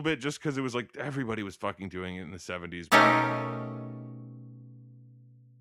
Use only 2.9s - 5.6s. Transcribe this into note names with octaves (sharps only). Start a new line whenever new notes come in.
B2 A3 C#4 D#4 G4 A#4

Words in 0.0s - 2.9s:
bit just because it was like everybody was fucking doing it in the 70s,